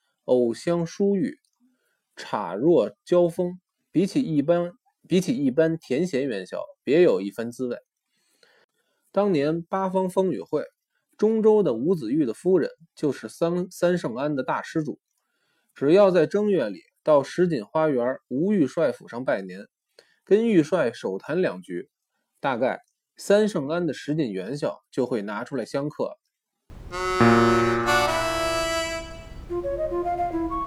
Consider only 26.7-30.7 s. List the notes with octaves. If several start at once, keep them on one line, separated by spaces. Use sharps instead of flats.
F#3
A#2
D4 F#4
E4
F4
C#5
D#5
F4
F5
F5
E4
C#6